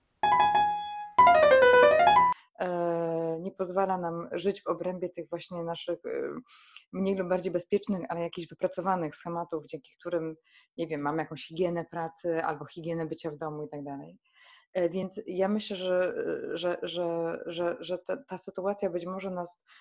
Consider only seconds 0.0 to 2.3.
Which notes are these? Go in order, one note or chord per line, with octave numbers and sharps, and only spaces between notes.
G#5
B5
G#5
G#5
B5
F5
D#5
D5
C5
B4
B4
D5
D#5
F5
G#5
B5